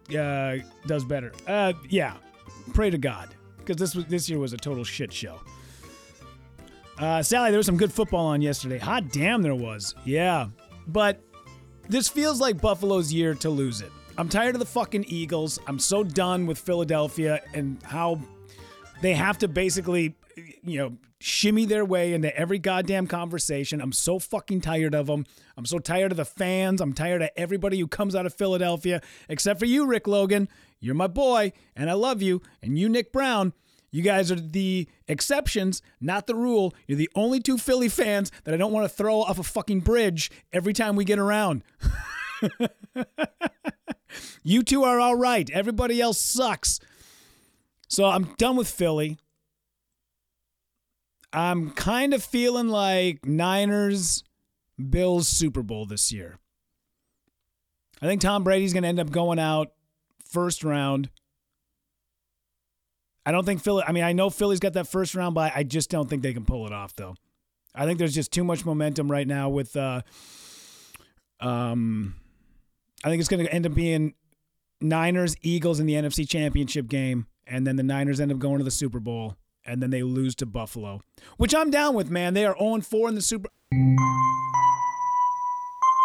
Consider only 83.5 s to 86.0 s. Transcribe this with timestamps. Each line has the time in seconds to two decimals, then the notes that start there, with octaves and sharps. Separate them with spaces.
83.72 C3
83.98 C6
84.54 B5
85.82 C6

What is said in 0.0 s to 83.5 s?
uh, does better. Uh, yeah, pray to God because this was this year was a total shit show. Uh, Sally, there was some good football on yesterday. Hot damn, there was. Yeah, but this feels like Buffalo's year to lose it. I'm tired of the fucking Eagles. I'm so done with Philadelphia and how they have to basically, you know, shimmy their way into every goddamn conversation. I'm so fucking tired of them. I'm so tired of the fans. I'm tired of everybody who comes out of Philadelphia, except for you, Rick Logan. You're my boy, and I love you. And you, Nick Brown. You guys are the exceptions, not the rule. You're the only two Philly fans that I don't want to throw off a fucking bridge every time we get around. you two are all right. Everybody else sucks. So I'm done with Philly. I'm kind of feeling like Niners Bills Super Bowl this year. I think Tom Brady's going to end up going out first round. I don't think Philly, I mean, I know Philly's got that first round but I just don't think they can pull it off, though. I think there's just too much momentum right now with, uh, um, I think it's going to end up being Niners, Eagles in the NFC Championship game and then the Niners end up going to the Super Bowl, and then they lose to Buffalo, which I'm down with, man. They are 0 4 in the Super.